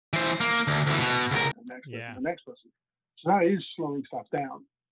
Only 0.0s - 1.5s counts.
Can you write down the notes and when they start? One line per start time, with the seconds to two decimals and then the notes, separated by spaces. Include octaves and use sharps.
0.13 E3 C5
0.41 A#3
0.68 D2
0.87 D2 E3
0.98 B2
1.31 C#2 A#4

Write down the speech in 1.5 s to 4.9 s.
to the next person to the next person. So that is slowing stuff down.